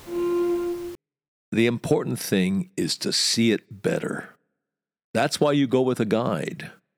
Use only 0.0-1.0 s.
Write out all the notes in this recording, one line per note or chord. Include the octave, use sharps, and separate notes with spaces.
F4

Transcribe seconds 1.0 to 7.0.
the important thing is to see it better. That's why you go with a guide